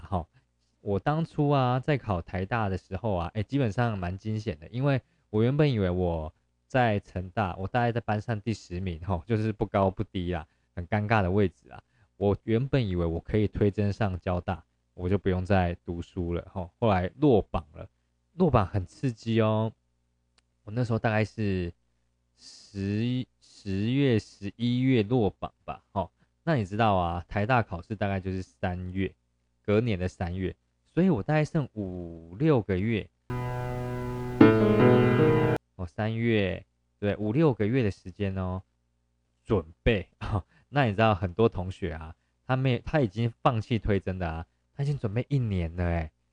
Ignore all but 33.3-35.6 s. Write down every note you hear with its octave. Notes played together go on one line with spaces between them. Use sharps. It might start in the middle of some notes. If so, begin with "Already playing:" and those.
Already playing: B2
A2
G#3
B2
D#3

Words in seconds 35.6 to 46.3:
哦，三月对五六个月的时间哦，准备啊。那你知道很多同学啊。他没，他已经放弃推甄的啊，他已经准备一年了哎，